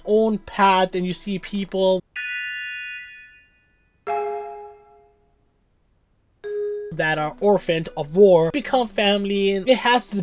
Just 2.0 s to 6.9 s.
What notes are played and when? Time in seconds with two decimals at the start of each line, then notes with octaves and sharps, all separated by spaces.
2.16 F#6 A6 B6 D#7 F7
4.07 G#4 F5 G#5
6.44 G#4